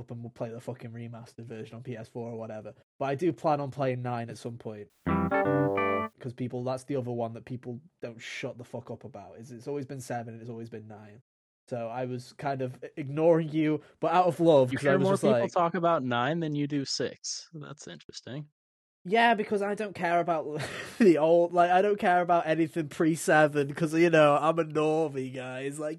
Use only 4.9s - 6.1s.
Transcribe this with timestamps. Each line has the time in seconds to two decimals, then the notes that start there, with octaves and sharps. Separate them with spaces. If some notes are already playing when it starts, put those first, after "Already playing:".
5.07 F2 E3 G3
5.31 G3 C#4 A4
5.45 G2 C#3 D4
5.77 A3 D5